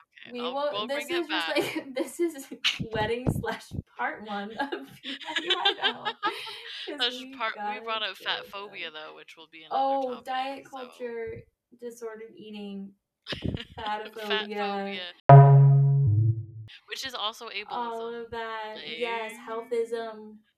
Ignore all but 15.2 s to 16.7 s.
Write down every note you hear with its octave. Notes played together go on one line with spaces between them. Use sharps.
C#3
G#2
A2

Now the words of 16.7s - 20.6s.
which is also ableism. all of that. Yes, healthism.